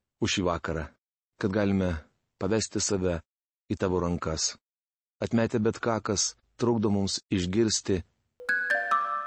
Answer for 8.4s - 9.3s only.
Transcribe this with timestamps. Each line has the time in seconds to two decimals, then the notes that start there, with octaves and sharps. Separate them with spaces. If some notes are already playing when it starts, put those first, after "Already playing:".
Already playing: B4
8.49 F#6 G#6
8.70 D5 F5 G6 A6
8.91 D6 E6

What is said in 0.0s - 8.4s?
už šį vakarą, kad galime pavesti save į tavo rankas, atmetę bet ką, kas trukdo mums išgirsti